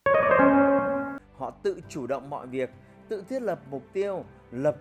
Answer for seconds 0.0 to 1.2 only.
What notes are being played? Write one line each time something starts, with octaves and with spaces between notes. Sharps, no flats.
C#5
D#5
D5
C5
C#4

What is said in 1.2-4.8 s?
Họ tự chủ động mọi việc, tự thiết lập mục tiêu, lập